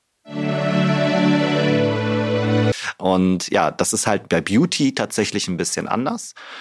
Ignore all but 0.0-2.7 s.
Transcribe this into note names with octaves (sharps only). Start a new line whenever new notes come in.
D3 F#3 A3 D4 E5
D5
B4
A2 A3 D4
F#5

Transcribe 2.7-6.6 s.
Und ja, das ist halt bei Beauty tatsächlich ein bisschen anders.